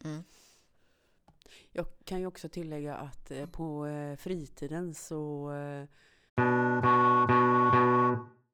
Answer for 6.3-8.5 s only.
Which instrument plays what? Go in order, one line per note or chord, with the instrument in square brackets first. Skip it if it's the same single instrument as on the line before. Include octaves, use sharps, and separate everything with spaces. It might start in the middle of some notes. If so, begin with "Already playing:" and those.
[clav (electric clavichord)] B2 [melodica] D4
[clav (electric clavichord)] B2 [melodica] D4 F#4
[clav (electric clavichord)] B2 [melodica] D4 F#4
[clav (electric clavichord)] B2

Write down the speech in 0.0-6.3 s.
Mm. Jag kan ju också tillägga att eh, på eh, fritiden så eh,